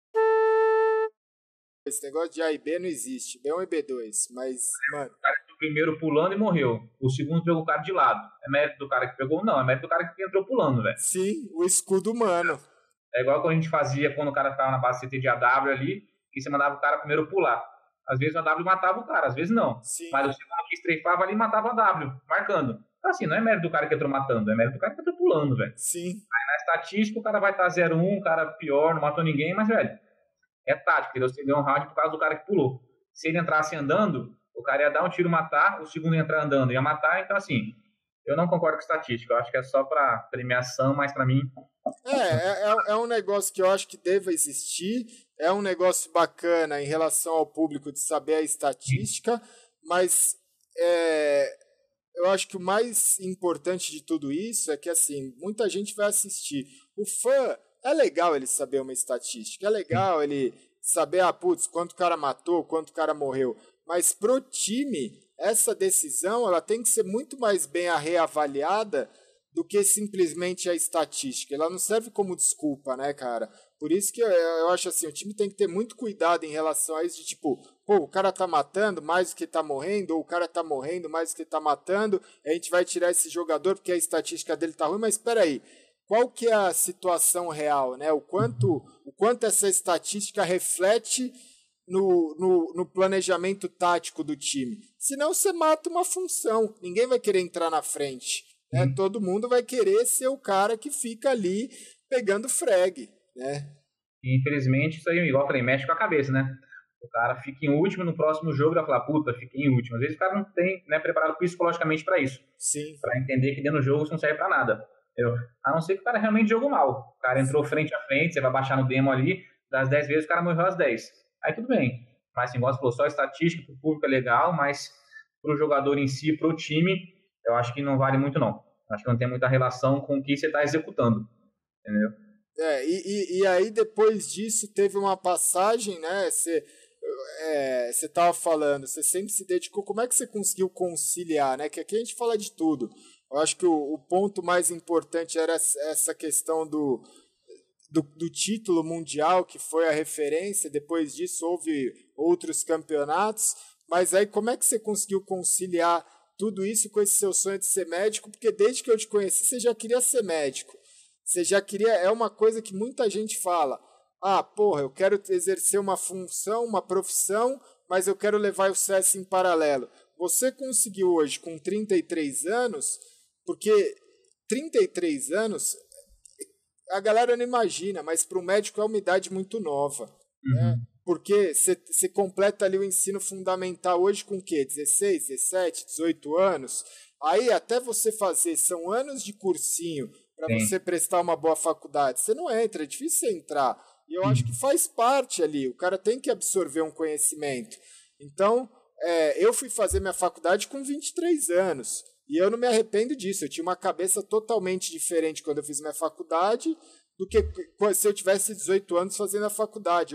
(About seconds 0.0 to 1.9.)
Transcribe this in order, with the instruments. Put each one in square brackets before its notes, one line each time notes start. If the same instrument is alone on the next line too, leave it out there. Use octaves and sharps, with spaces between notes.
[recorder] A4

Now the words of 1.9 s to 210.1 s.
Esse negócio de A e B não existe. B1 e B2. Mas, mano. O cara o primeiro pulando e morreu. O segundo pegou o cara de lado. É mérito do cara que pegou? Não, é mérito do cara que entrou pulando, velho. Sim, o escudo humano. É igual quando a gente fazia quando o cara ficava na base CT de AW ali, que você mandava o cara primeiro pular. Às vezes o AW matava o cara, às vezes não. Sim. Mas o segundo que estreifava ali matava o AW, marcando. Então, assim, não é mérito do cara que entrou matando, é mérito do cara que entrou pulando, velho. Sim. Aí na estatística o cara vai estar 0-1, o cara pior, não matou ninguém, mas, velho, é tático? Você deu um round por causa do cara que pulou. Se ele entrasse andando, o cara ia dar um tiro matar, o segundo ia entrar andando, ia matar, então assim, eu não concordo com estatística, eu acho que é só para premiação, mas para mim. É, é, é, é, um negócio que eu acho que deva existir, é um negócio bacana em relação ao público de saber a estatística, mas é, eu acho que o mais importante de tudo isso é que assim, muita gente vai assistir. O fã, é legal ele saber uma estatística, é legal ele saber, ah, putz, quanto cara matou, quanto cara morreu. Mas pro time, essa decisão ela tem que ser muito mais bem reavaliada do que simplesmente a estatística. Ela não serve como desculpa, né, cara? Por isso que eu, eu, acho assim, o time tem que ter muito cuidado em relação a isso de tipo, pô, o cara tá matando mais do que tá morrendo, ou o cara tá morrendo mais do que tá matando, a gente vai tirar esse jogador porque a estatística dele tá ruim, mas espera aí. Qual que é a situação real, né? O quanto, o quanto essa estatística reflete no, no, no, planejamento tático do time. Senão você mata uma função. Ninguém vai querer entrar na frente. Né? Hum. Todo mundo vai querer ser o cara que fica ali pegando frag. Né? infelizmente, isso aí, igual eu falei, mexe com a cabeça, né? O cara fica em último no próximo jogo e vai falar, puta, fiquei em último. Às vezes o cara não tem né, preparado psicologicamente para isso. Sim. Para entender que dentro do jogo isso não serve para nada. Entendeu? A não ser que o cara realmente jogou mal. O cara entrou frente a frente, você vai baixar no demo ali, das 10 vezes o cara morreu às 10 aí tudo bem. Mas, assim, igual você falou, só estatística para o público é legal, mas para o jogador em si, para o time, eu acho que não vale muito, não. Acho que não tem muita relação com o que você está executando. Entendeu? É, e, e, aí depois disso teve uma passagem, né? Você é, você estava falando, você sempre se dedicou. Como é que você conseguiu conciliar, né? Que aqui a gente fala de tudo. Eu acho que o, o ponto mais importante era essa questão do, do, do, título mundial, que foi a referência, depois disso houve outros campeonatos, mas aí como é que você conseguiu conciliar tudo isso com esse seu sonho de ser médico? Porque desde que eu te conheci, você já queria ser médico. Você já queria. É uma coisa que muita gente fala. Ah, porra, eu quero exercer uma função, uma profissão, mas eu quero levar o CS em paralelo. Você conseguiu hoje, com 33 anos, porque 33 anos a galera não imagina, mas para o médico é uma idade muito nova. Uhum. Né? Porque você completa ali o ensino fundamental hoje com o quê? 16, 17, 18 anos? Aí até você fazer, são anos de cursinho para você prestar uma boa faculdade. Você não entra, é difícil você entrar. E eu uhum. acho que faz parte ali, o cara tem que absorver um conhecimento. Então, é, eu fui fazer minha faculdade com 23 anos. E eu não me arrependo disso. Eu tinha uma cabeça totalmente diferente quando eu fiz minha faculdade do que se eu tivesse 18 anos fazendo a faculdade.